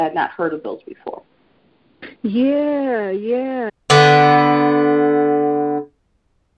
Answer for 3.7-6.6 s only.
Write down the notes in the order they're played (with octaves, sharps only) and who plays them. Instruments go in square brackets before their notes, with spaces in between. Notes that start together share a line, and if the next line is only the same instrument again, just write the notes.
[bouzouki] D3 B3